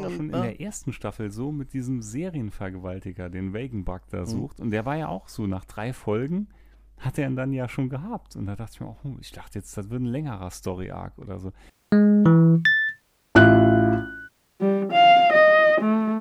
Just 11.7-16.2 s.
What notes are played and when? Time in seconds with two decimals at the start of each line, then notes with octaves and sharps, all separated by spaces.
11.92 G#3
12.26 E3
12.65 A6
13.35 A1 E4 F4 F#6
14.61 G3
14.92 F5
15.33 D#5
15.81 A3